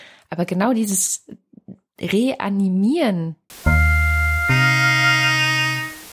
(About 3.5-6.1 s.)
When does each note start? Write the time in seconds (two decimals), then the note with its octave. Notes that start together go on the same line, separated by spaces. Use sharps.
3.66 D#2 F5
4.49 C3 D#4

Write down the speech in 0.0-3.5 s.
Aber genau dieses Reanimieren